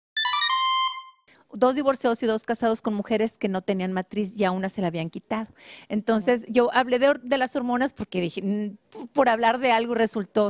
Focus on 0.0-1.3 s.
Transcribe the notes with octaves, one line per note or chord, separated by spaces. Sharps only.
A6
B5
D6
A#6
C6